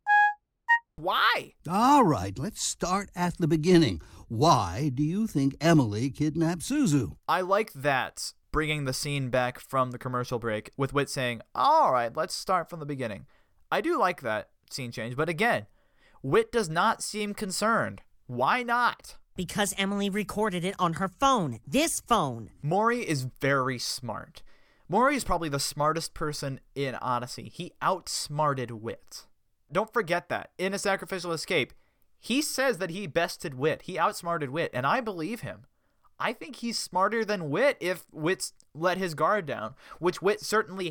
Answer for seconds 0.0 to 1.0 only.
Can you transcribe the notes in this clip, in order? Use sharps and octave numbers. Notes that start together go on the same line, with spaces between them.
G#5
A#5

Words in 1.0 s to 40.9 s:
Why? All right, let's start at the beginning. Why do you think Emily kidnapped Suzu? I like that, bringing the scene back from the commercial break with Whit saying, All right, let's start from the beginning. I do like that scene change, but again, Whit does not seem concerned. Why not? Because Emily recorded it on her phone. This phone. Maury is very smart. Maury is probably the smartest person in Odyssey. He outsmarted Whit. Don't forget that. In A Sacrificial Escape, he says that he bested Whit. He outsmarted Whit, and I believe him. I think he's smarter than Whit if Whit's let his guard down, which Whit certainly